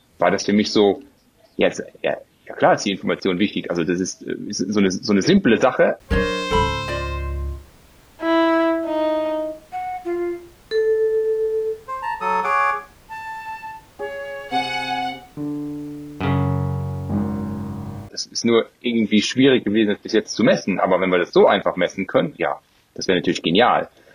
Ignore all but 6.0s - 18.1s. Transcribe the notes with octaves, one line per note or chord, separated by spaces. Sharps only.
F#3 D4 A#4 C5 C#5 D#5
C#2 G#2 A4 B5
F4 D5 D#5
E4
D#4
F#5
F4
A4
C5
A5 A#5
F#3 A4 D#6
G#4 C#5 F#5 D6
A5
G#4 C#5
C3 F#5 G#5
D3
F#2 C#3
G#1 G#2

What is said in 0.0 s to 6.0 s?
war das für mich so, jetzt, ja, ja klar ist die Information wichtig. Also das ist, ist so, eine, so eine simple Sache.